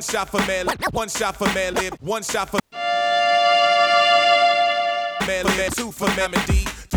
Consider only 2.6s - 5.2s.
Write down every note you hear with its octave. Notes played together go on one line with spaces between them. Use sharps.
D5 F5